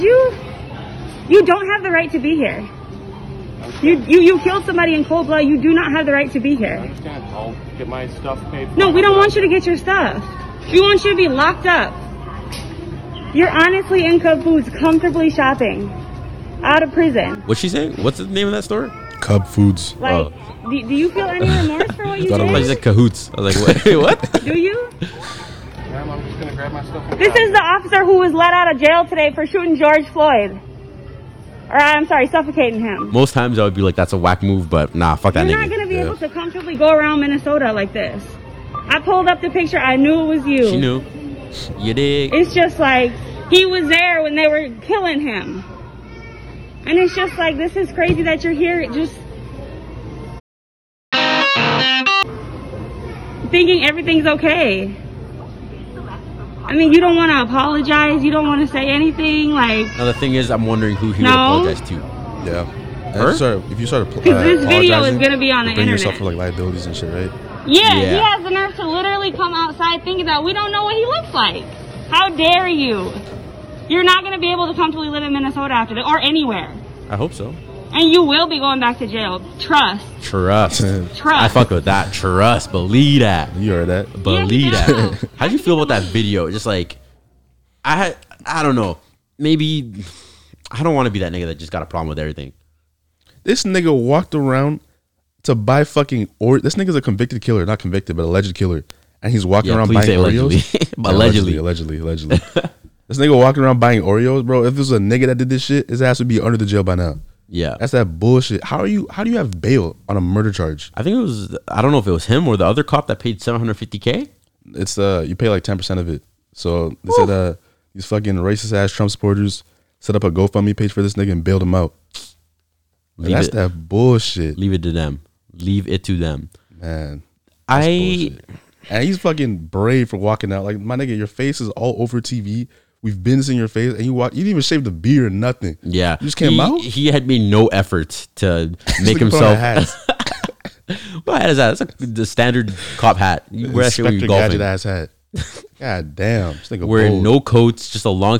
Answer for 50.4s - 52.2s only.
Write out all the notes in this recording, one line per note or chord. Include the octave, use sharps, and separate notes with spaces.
C4 D#4
C#5
D2 A#2
C4
G4